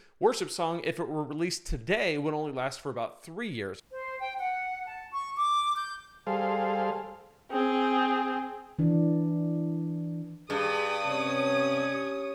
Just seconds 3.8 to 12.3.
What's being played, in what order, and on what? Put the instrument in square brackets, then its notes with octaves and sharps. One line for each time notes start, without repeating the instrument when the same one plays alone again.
[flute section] C5
G5
F#5
A5
C#6
D6
G6
[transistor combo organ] G3 G#4 A4 C5 F5
[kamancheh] C4 G#4
[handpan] E3 D4
[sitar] G2 [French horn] G#4 [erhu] D#6
[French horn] C3 [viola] C#4 C#5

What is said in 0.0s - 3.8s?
worship song, if it were released today, would only last for about three years.